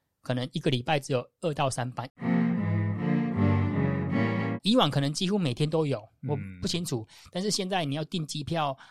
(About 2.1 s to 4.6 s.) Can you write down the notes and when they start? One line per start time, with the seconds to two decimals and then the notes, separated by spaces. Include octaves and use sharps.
2.21 C3 F3 A#3
2.59 G#2 E3 G#3
2.97 D3 F3 A#3
3.35 G2 D3 F#3 A#3 D4
3.73 F#2 C#3 E3 G#3
4.11 A2 E3 G3 A#3 C#4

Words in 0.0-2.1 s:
可能一个礼拜只有二到三班。